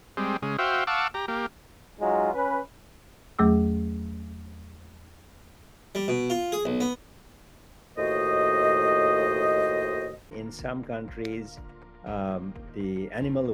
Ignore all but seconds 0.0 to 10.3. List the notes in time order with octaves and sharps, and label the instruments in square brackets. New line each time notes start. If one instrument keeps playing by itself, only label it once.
[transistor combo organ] G3 G#3 C4
C#3 G#3
F#4 C5 E5 F5 G5
F5 F#5 A5 C#6 D6 E6
G4 A#5
A#3 G4
[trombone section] F#3 G#3 D#4 F4
C#4 B4
[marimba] E2 F#3 A3 G#4 D6 E6
[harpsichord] G3
B2
F4
G#4
B1
B3
[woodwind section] D#2 A2 F#4 C5 D#5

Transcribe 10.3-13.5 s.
in some countries, um, the animal